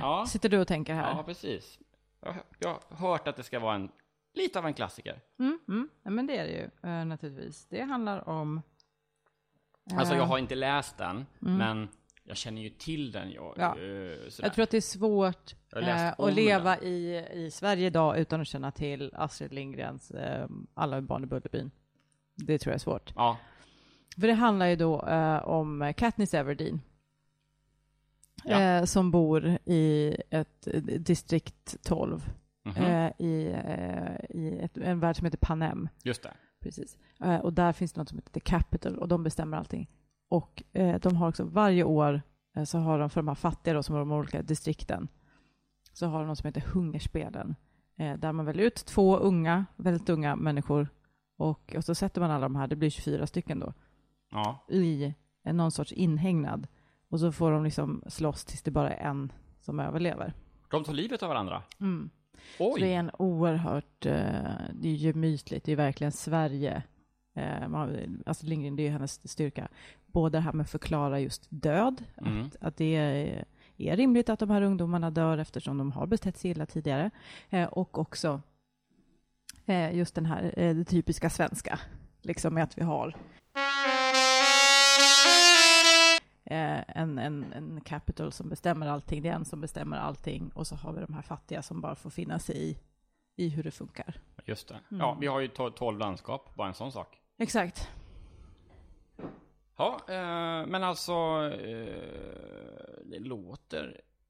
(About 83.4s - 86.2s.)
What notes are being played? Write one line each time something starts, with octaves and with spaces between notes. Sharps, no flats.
C#4
C4
C4
C#4
C#4
F4
E4
E4